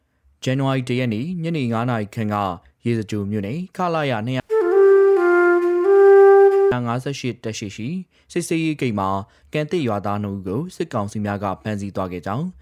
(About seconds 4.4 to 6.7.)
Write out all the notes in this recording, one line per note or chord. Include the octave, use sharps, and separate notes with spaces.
A4
F4
G4
F4
F4
G4
G4